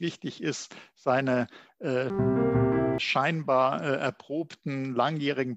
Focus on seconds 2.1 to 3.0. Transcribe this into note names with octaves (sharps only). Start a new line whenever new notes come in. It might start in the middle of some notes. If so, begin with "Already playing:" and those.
Already playing: G3
C3
A#3
C3
E4